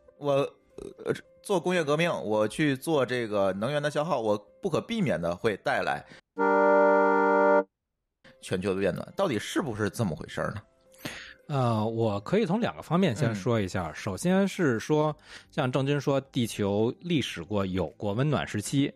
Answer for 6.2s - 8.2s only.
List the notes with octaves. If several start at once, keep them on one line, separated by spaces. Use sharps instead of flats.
G3 D4 A#4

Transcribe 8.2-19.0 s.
全球的变暖，到底是不是这么回事儿呢？呃，我可以从两个方面先嗯说一下。首先是说，像郑钧说，地球历史过有过温暖时期。